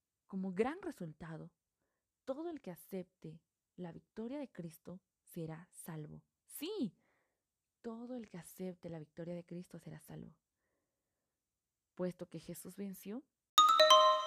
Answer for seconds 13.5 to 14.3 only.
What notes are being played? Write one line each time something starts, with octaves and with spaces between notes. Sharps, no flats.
D#6
E6
D#5
C6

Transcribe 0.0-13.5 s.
como gran resultado, todo el que acepte la victoria de Cristo será salvo. Sí, todo el que acepte la victoria de Cristo será salvo. Puesto que Jesús venció,